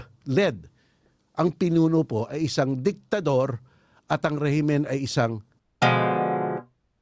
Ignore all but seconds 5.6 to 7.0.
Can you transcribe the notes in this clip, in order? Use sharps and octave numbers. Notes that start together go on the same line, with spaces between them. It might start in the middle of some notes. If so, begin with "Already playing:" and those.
B2 D3 F3 G#3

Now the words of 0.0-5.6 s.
led ang pinuno po ay isang diktador at ang rehimen ay isang